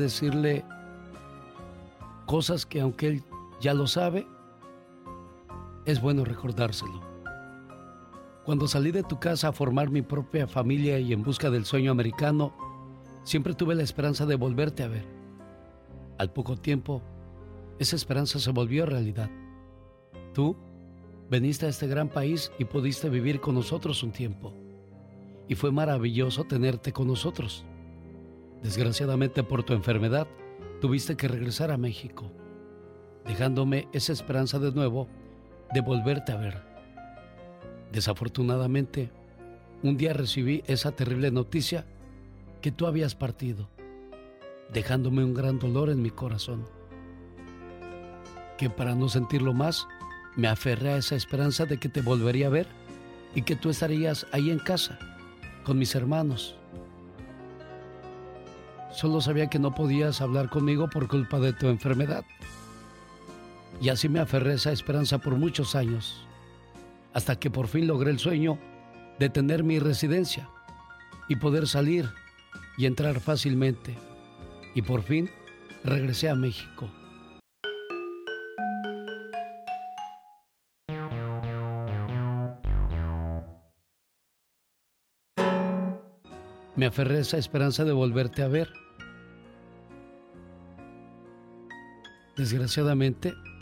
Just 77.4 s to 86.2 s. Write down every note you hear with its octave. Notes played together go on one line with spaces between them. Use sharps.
G#4
F4
A4
G#3
G#4
A4
F5
F#5
G#5
D#3
A#2
A#2
G#2
B2
G1
E2
F#3 G#3 A3 G4 A4 B5